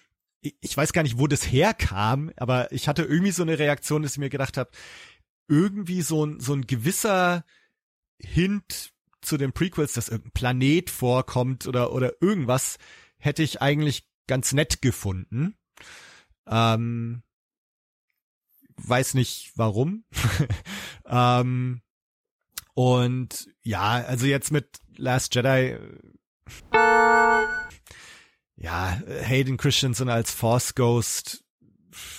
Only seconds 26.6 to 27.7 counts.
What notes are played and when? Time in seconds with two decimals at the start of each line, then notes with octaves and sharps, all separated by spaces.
26.74 A#3 A4 F#6